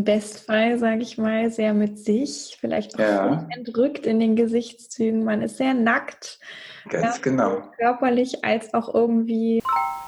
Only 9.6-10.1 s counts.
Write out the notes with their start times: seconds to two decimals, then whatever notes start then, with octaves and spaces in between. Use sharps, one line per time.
9.65 C6
9.69 E6
9.72 A#5
9.76 G5